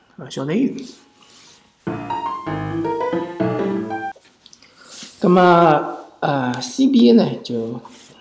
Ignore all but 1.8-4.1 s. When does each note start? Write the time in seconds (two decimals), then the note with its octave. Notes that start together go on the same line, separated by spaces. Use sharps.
1.87 A#1
2.10 A#5
2.26 C6
2.47 G#1
2.70 E3
2.84 A#4
3.00 B4
3.13 F3
3.40 B1
3.59 G3
3.71 A2
3.90 G5